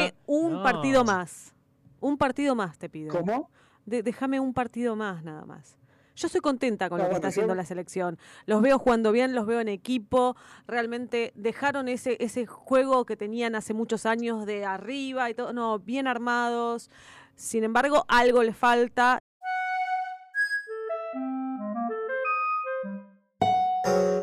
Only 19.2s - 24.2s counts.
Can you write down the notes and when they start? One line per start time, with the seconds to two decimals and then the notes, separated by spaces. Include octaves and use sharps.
19.42 F#5
20.36 G#6
20.68 A4
20.90 E5
21.15 C4
21.58 G#3
21.74 A#3
21.89 A4
22.09 C5
22.25 D#6
22.66 C5
22.84 G3
23.41 F#5
23.84 E2 F#3 C4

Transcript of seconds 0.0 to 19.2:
dame un No. partido más. Un partido más te pido. ¿Cómo? De- déjame un partido más nada más. Yo estoy contenta con No, lo que bueno, está haciendo yo- la selección. Los veo jugando bien, los veo en equipo. Realmente dejaron ese, ese juego que tenían hace muchos años de arriba y todo. No, bien armados. Sin embargo, algo les falta.